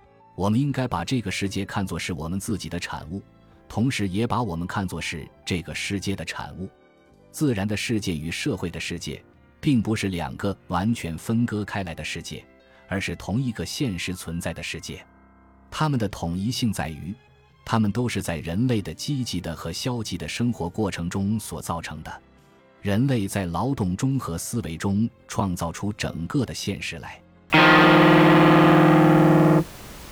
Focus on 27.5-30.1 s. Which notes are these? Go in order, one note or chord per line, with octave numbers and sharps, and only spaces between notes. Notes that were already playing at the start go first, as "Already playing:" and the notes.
D#3 F3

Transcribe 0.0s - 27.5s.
我们应该把这个世界看作是我们自己的产物，同时也把我们看作是这个世界的产物。自然的世界与社会的世界，并不是两个完全分割开来的世界，而是同一个现实存在的世界。它们的统一性在于，它们都是在人类的积极的和消极的生活过程中所造成的。人类在劳动中和思维中创造出整个的现实来。